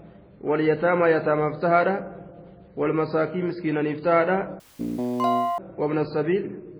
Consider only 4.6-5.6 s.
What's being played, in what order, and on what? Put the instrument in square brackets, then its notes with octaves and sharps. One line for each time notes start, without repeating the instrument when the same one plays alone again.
[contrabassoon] A#1
B2
[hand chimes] F5 C6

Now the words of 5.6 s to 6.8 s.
wabna sabiil